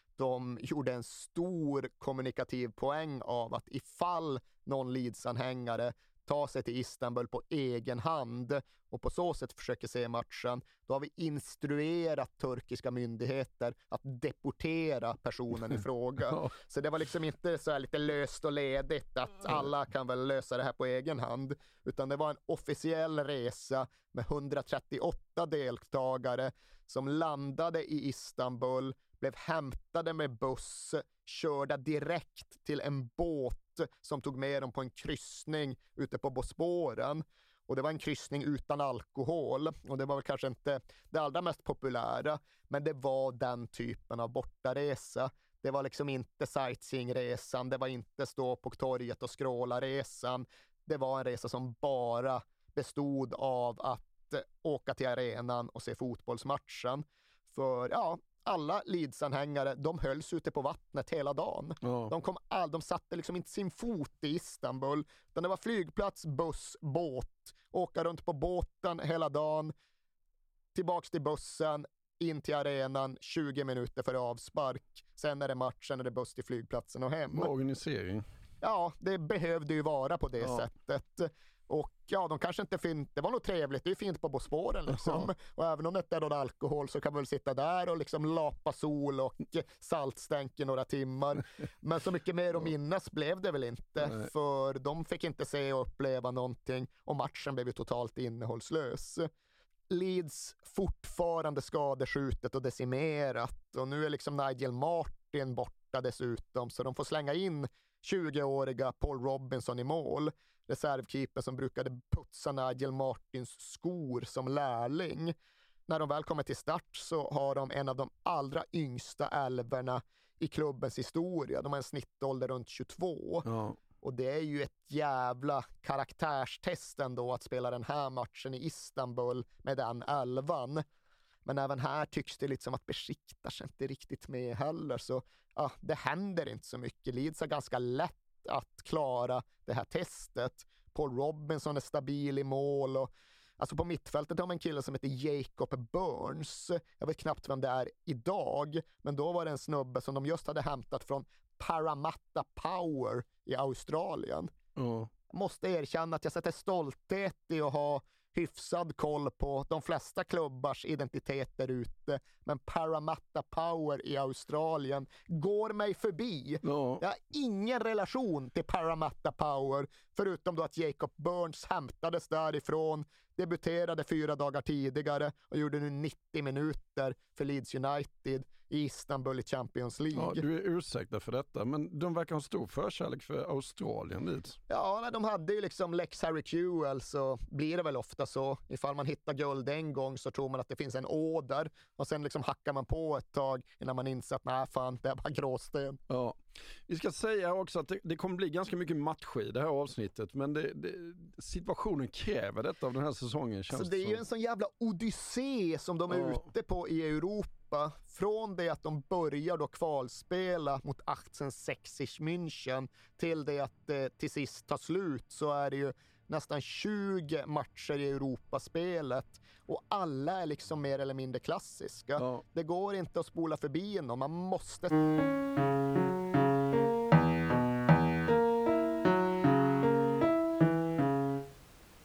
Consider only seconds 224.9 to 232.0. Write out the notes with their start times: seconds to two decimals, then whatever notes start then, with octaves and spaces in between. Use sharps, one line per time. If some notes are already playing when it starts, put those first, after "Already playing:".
Already playing: D#3
225.18 C#4
225.57 C#3
225.95 F#3
226.34 C#3
226.73 A#3
227.12 E2
227.50 B2
227.89 E2
228.28 A#3
228.66 E4
229.05 F#3
229.44 C#3
229.83 A#3
230.21 E4
230.61 E3
230.98 C#3